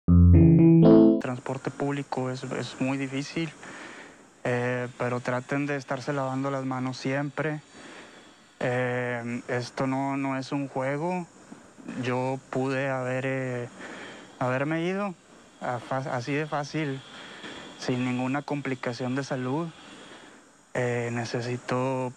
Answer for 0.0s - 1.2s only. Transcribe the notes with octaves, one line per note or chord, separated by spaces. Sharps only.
F2
C#3 E3
E3
A3 C4 E4